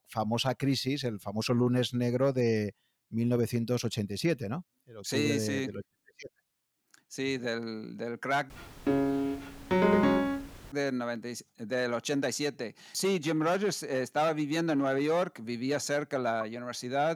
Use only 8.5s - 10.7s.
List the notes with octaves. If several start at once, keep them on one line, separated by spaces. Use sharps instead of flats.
C#3
F#3
G#3
G#3
C#4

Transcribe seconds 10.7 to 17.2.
del, 90, del 87. Sí, Jim Rogers eh, estaba viviendo en Nueva York, vivía cerca de la universidad